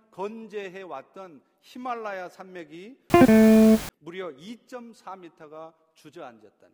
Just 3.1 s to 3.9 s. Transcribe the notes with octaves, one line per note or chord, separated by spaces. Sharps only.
F4
C4
A3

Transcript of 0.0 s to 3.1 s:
건재해 왔던 히말라야 산맥이